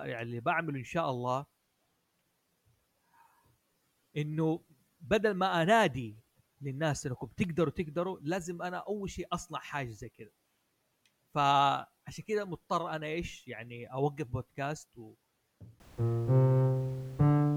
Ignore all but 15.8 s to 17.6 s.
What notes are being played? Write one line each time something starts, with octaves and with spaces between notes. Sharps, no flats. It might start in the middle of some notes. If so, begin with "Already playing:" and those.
A#2
C3
D3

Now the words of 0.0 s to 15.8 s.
يعني اللي بعمله إن شاء الله إنه بدل ما أنادي للناس إنكم تقدروا تقدروا لازم أنا أول شيء أصنع حاجة زي كذا. فعشان كذا مضطر أنا إيش يعني أوقف بودكاست و...